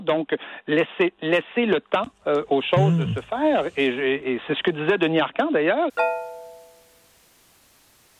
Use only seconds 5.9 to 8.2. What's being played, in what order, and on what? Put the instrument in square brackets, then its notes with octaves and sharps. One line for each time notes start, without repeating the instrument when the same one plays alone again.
[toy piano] B4 E5 A5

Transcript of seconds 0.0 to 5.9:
Donc, laisser, laisser le temps euh, aux choses de hmm. se faire. Et, c'est ce que disait Denis Arcand, d'ailleurs.